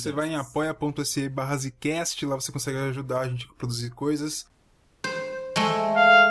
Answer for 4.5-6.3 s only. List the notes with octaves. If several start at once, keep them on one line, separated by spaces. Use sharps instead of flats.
C5
G#3 A3
F5